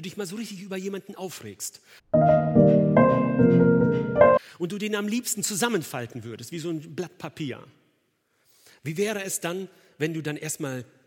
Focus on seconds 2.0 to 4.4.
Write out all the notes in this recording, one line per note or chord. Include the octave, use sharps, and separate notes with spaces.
D#3 A#3 D#5
F5
D#5
D#3 G3 A#3 D5
C3 G3 A#3 C5
C3 F3 A#3 A#4
A#4
D3 G#3 A#4
D5
A#3 C5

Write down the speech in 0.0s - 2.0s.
dich mal so richtig über jemanden aufregst